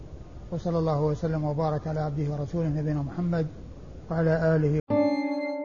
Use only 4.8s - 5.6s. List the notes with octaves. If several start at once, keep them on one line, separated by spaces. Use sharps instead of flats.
C#4 D4 C7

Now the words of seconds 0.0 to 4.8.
وصلى الله وسلم وبارك على عبده ورسوله نبينا محمد وعلى آله